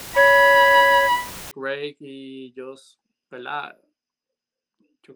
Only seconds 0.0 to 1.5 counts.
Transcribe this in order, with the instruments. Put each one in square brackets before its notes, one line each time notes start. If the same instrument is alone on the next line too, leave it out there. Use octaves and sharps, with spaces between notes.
[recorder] C#5 [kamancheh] B5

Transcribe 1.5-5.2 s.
Craig y Josh, ¿verdad? Yo